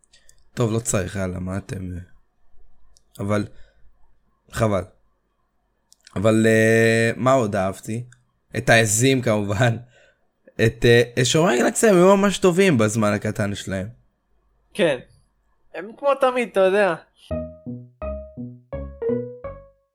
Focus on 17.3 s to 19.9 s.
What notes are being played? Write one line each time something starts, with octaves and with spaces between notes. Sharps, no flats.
E2 D#5
B2
C#2 D#5
B2
C#2 C#5
A#4
B2 B4
G1 C#5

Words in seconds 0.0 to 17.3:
טוב לא צריך יאללה מה אתם... אבל חבל. אבל uh, מה עוד אהבתי? את העזים כמובן. את uh, שומרי הגלקסיה הם היו ממש טובים בזמן הקטן שלהם. כן. הם כמו תמיד, אתה יודע.